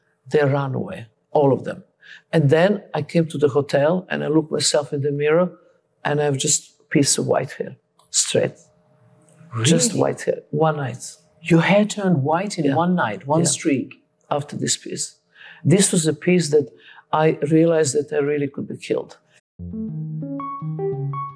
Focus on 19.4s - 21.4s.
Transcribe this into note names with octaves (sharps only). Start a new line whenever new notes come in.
F2
A3
D#3
C#4
C#6
D#3
G4
C#3
C#6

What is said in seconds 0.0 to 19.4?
they ran away, all of them. And then I came to the hotel and I looked myself in the mirror and I have just a piece of white hair, straight. Really? Just white hair, one night. Your hair turned white in yeah. one night, one yeah. streak. After this piece. This was a piece that I realized that I really could be killed.